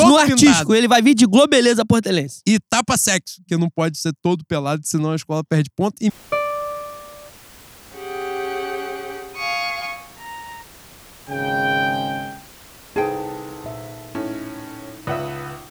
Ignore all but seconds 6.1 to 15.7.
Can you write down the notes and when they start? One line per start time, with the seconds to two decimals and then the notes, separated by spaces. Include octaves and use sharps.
6.32 D5
7.94 C#4 G4 G#4 F#5 G5
9.34 F5 G#5 C#6 D#6
10.17 A#5
11.30 G#1 C#3 G#3 G5
12.96 C2 D#4 G#4 A4 B4 G5 A5
13.64 A#2 E5
14.15 A2 C#4 D#4
15.07 C#2 B4 E5 F#5 D#6